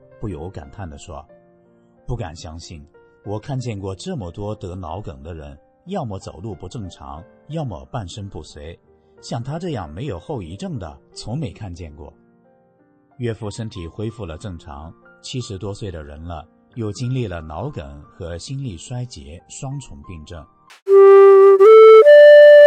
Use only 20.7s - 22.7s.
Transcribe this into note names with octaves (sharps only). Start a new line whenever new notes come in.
G4
G4
A4
D5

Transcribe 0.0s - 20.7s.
不由感叹地说：“不敢相信，我看见过这么多得脑梗的人，要么走路不正常，要么半身不遂，像他这样没有后遗症的，从没看见过。”岳父身体恢复了正常，七十多岁的人了，又经历了脑梗和心力衰竭双重病症，